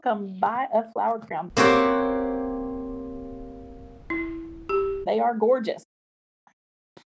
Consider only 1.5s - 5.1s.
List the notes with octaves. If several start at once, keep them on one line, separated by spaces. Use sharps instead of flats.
A#3 C4 G4 C#5 F#5
E4
G4